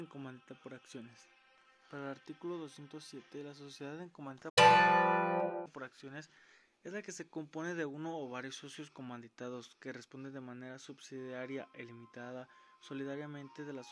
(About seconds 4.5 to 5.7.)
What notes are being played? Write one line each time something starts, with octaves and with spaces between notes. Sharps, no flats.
F3 G3 B4